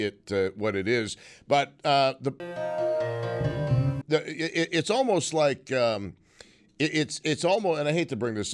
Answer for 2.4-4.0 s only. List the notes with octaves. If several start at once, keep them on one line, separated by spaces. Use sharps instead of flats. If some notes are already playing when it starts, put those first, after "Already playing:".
Already playing: F3
D#4
A#3
A#2
F3
C#3
D3 G3
C3 C4
C#3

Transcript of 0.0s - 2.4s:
it uh, what it is. But the,